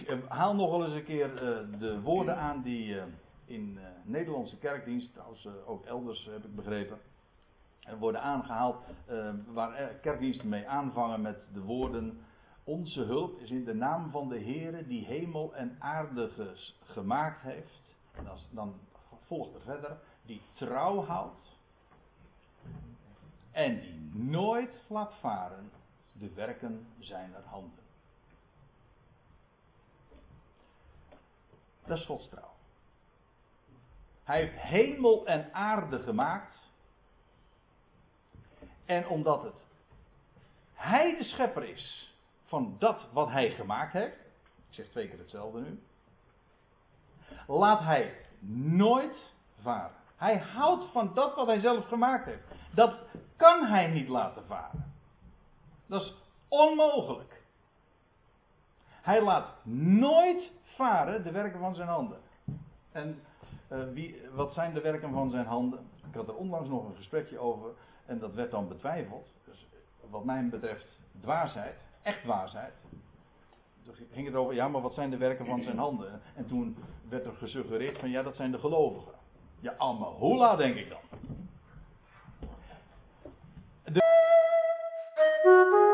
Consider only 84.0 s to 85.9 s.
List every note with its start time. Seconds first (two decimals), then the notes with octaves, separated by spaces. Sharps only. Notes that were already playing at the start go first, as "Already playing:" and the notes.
Already playing: E5
85.18 D#5
85.44 F#4
85.71 G#4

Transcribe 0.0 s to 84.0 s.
eh, haal nog wel eens een keer eh, de woorden aan die uh, in Nederlandse kerkdienst, trouwens ook elders heb ik begrepen, worden aangehaald, waar kerkdiensten mee aanvangen met de woorden onze hulp is in de naam van de Heere die hemel en aarde gemaakt heeft. En dan, dan volgt er verder, die trouw houdt. En die nooit laat varen de werken zijner handen. Dat is Gods trouw. Hij heeft hemel en aarde gemaakt. En omdat het Hij de schepper is van dat wat hij gemaakt heeft. Ik zeg twee keer hetzelfde nu. Laat hij nooit varen. Hij houdt van dat wat hij zelf gemaakt heeft. Dat kan hij niet laten varen. Dat is onmogelijk. Hij laat nooit varen de werken van zijn handen. En uh, wie, wat zijn de werken van zijn handen? Ik had er onlangs nog een gesprekje over en dat werd dan betwijfeld. Dus wat mij betreft dwaasheid echt wijsheid. Toen ging het over, ja, maar wat zijn de werken van zijn handen? En toen werd er gesuggereerd van, ja, dat zijn de gelovigen. Ja, allemaal hola, denk ik dan. De